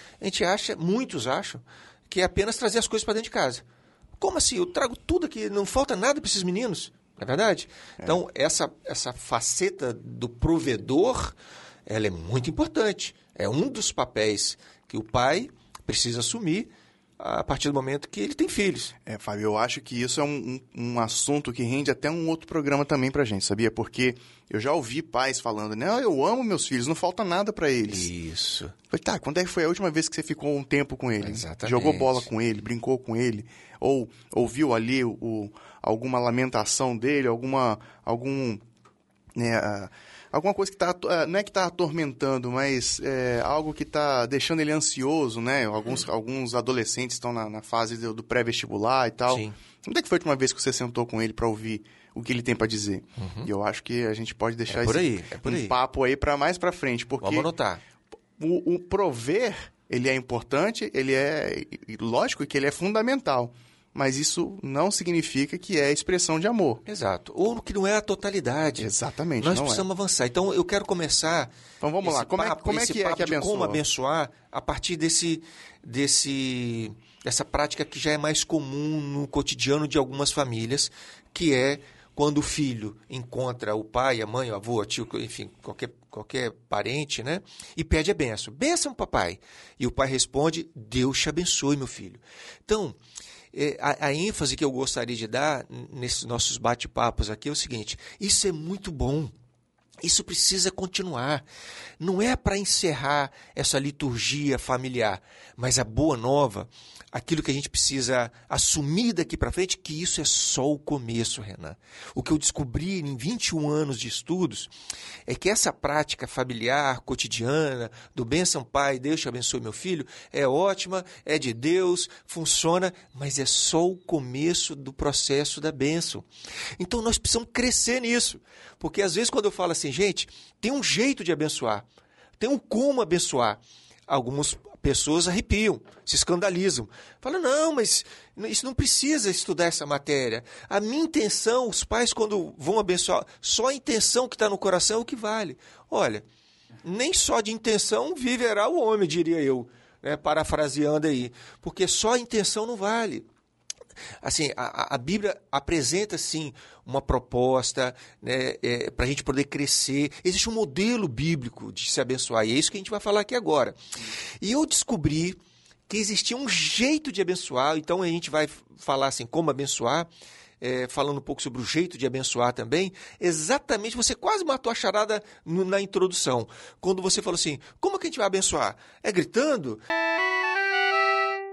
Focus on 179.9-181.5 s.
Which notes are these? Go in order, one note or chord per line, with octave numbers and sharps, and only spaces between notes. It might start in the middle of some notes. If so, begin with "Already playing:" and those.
Already playing: E4 A5
F#4 B5
B5
A5
G4 G5
F#5
E5